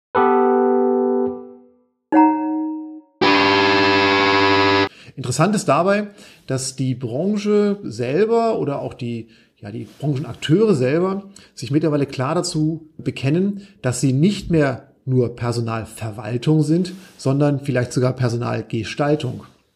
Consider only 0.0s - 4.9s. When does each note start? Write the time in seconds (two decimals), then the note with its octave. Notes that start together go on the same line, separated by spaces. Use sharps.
0.15 B3 G4 A4 B4
2.12 D#4 C#5 F#5 A#5
3.22 G4 B4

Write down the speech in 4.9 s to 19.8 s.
Interessant ist dabei, dass die Branche selber oder auch die ja, die Branchenakteure selber sich mittlerweile klar dazu bekennen, dass sie nicht mehr nur Personalverwaltung sind, sondern vielleicht sogar Personalgestaltung.